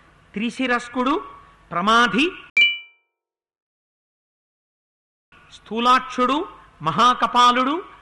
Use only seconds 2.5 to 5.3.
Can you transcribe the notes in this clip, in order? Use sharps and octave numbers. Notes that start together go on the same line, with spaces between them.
D7 F#7